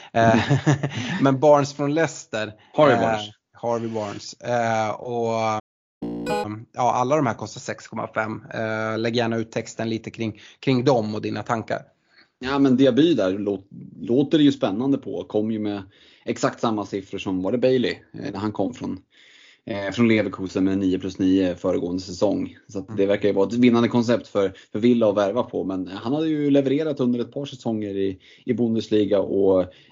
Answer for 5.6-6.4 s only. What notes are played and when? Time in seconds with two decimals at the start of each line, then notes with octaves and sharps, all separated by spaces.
6.01 A#1
6.27 G#3 B4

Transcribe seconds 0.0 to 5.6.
mm. men Barnes från Leicester. Harry Barnes. Harvey Barnes. Eh, och